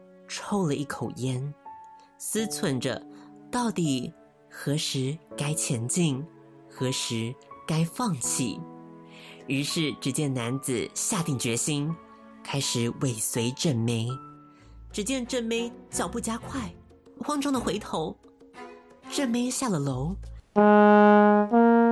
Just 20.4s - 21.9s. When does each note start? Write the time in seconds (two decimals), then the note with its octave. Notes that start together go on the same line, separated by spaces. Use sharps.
20.58 G#3
21.52 A#3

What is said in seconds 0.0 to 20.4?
抽了一口烟，思忖着到底何时该前进，何时该放弃。于是，只见男子下定决心，开始尾随正妹。只见正妹脚步加快，慌张的回头。正妹下了楼，